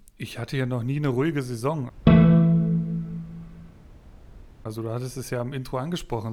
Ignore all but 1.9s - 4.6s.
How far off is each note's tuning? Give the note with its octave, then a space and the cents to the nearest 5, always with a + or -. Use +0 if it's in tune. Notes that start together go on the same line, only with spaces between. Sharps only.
E3 +15 A3 +0